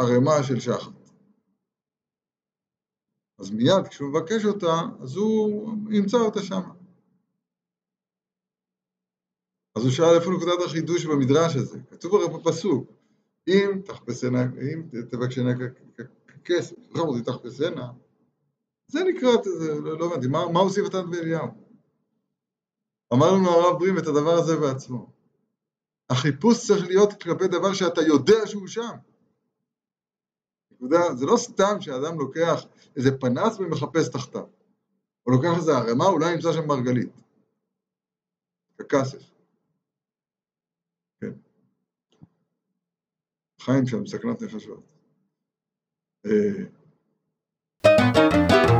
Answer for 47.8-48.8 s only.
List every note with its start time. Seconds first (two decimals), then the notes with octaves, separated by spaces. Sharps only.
47.84 D#4 D#5
47.98 A#2 B3
48.14 D#3 C#4 D#4
48.31 F2 D4
48.49 B3 E4 G4
48.64 E2 A#2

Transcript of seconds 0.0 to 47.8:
ערימה של שחת. אז מיד כשהוא מבקש אותה, אז הוא ימצא אותה שם. אז הוא שאל איפה נקודת החידוש במדרש הזה? כתוב הרי בפסוק, אם תחפשנה, אם תבקשנה ככסף, איך אמרתי תחפשנה? זה נקרא, זה, לא, לא הבנתי, מה, מה הוסיף אותנו באליהו? אמר לנו הרב ברים את הדבר הזה בעצמו. החיפוש צריך להיות כלפי דבר שאתה יודע שהוא שם. נקודה, זה לא סתם שאדם לוקח איזה פנס ומחפש תחתיו. הוא לוקח איזה ערימה, אולי ימצא שם מרגלית. ככסף. כן. חיים שם, סכנת נפשות. אה,